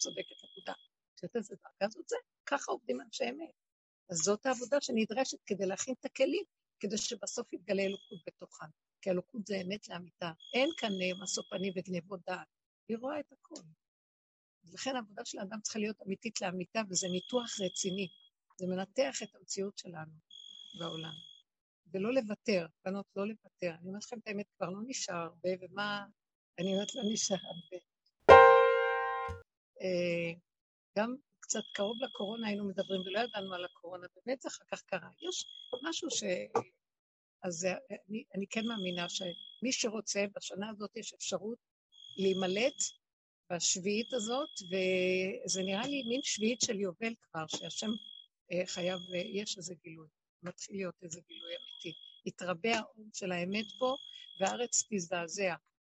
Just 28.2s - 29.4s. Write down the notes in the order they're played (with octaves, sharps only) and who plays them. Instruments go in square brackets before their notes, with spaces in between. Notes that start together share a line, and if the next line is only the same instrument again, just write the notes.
[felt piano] A#4 C5 G5